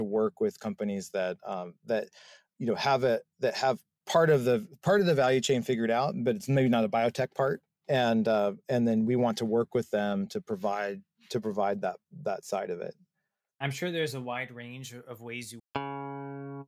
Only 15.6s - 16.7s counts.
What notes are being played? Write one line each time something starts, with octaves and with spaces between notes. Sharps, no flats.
C#3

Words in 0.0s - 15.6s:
work with companies that um, that you know have it that have part of the part of the value chain figured out, but it's maybe not a biotech part, and uh, and then we want to work with them to provide to provide that that side of it. I'm sure there's a wide range of ways you